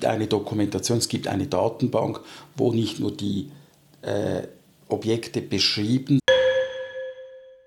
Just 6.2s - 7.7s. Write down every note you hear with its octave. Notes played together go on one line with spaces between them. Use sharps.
C5